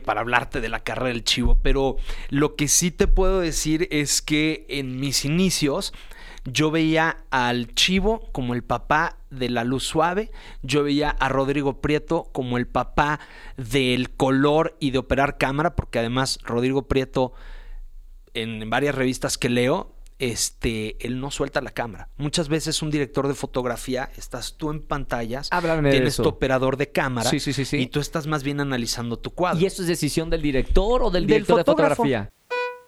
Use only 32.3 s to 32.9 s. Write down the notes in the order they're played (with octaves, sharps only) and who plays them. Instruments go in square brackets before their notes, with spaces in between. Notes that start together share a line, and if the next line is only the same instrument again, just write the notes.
[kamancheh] B4